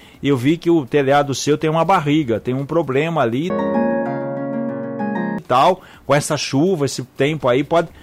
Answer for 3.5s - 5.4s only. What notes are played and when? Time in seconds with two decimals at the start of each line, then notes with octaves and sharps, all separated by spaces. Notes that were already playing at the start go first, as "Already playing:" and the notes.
Already playing: F2 G#2 G#3 A#4 C#5
3.58 C#4 A#5
3.74 A#3 G#5
3.90 D#3
4.05 C#3 F5
4.21 C#3
4.37 C#4
4.53 A#3
4.69 A#2
4.83 C#4
4.99 G#3 G#5
5.15 F3 A#5